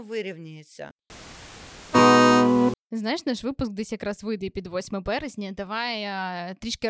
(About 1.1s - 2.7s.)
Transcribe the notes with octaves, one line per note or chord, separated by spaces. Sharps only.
B2 G#3 B3 D#4